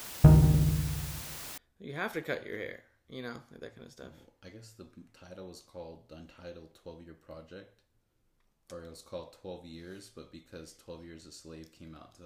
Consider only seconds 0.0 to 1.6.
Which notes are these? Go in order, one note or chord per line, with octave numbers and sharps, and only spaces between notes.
G1 C#2 D#3